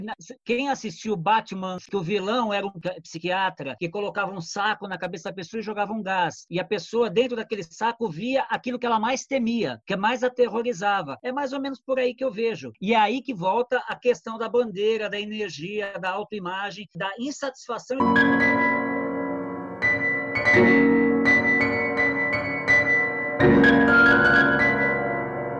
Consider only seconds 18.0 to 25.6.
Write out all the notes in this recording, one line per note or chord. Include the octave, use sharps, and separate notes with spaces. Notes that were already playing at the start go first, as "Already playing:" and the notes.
Already playing: F#2 F3 A#3 C#4 B5 C#6
G#6
B6
B6
C#7
B6
F#2 D#3 F#3 A#3 C#4 A#6
B6
C#7
B6
C#7
B6
C#2 C#3 F#3 A#3 C#4 A#6
G#6
F6
G#6
F#6
F#6
G#6
B6